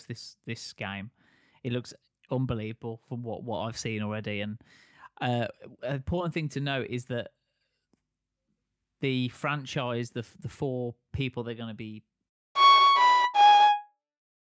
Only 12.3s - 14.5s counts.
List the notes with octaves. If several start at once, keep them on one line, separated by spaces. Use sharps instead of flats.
C#6
B5
G#5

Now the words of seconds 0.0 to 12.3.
This this game, it looks unbelievable from what what I've seen already. And uh, an important thing to note is that the franchise, the the four people they're going to be